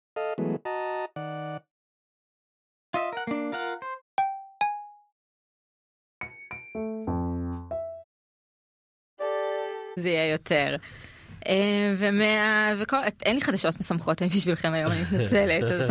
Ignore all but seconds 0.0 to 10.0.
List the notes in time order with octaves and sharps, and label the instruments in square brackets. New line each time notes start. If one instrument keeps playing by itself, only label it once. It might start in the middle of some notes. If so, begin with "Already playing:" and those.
[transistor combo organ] A4 D#5 F5
E3 F#3 G#3 A3 B3
F#4 D#5 A5 A#5
D#3 D5 F#5
[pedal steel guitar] F4 D#5 E5
A#4 F#5
A#3 D4
F4 A#4 F5 F#5
C5
[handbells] G5
G#5
[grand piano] C#7
D7
A3
F2
E5
[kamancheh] G4 A4 [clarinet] D5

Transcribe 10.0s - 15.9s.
זה יהיה יותר. אה, ומה וכל אין לי חדשות משמחות בשבילכם היום אני מתנצלת אז